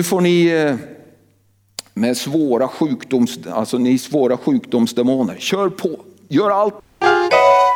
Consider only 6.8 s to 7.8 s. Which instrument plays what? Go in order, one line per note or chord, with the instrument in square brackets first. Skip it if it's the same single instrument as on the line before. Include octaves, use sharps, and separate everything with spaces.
[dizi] F4 [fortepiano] G4 G#4 F5
[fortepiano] B4 D#5 [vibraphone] C#5 E5 [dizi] F#5 [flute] B5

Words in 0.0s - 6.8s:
får ni eh, med svåra, sjukdoms, alltså ni svåra sjukdomsdemoner, kör på. Gör allt